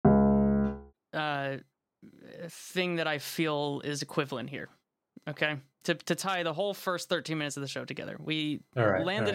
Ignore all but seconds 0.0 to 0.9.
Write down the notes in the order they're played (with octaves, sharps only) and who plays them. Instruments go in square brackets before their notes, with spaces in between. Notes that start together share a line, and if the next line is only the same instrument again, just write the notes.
[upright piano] C#2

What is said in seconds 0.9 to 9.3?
uh, thing that I feel is equivalent here. Okay. To, to tie the whole first 13 minutes of the show together, we right, landed